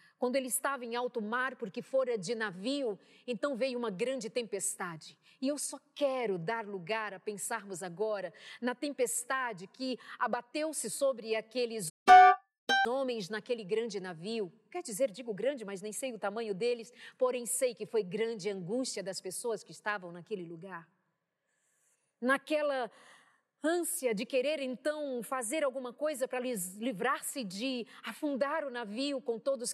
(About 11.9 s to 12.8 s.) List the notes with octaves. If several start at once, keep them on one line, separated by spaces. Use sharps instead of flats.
G4 D5 F#5
G5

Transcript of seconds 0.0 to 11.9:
Quando ele estava em alto mar, porque fora de navio, então veio uma grande tempestade. E eu só quero dar lugar a pensarmos agora na tempestade que abateu-se sobre aqueles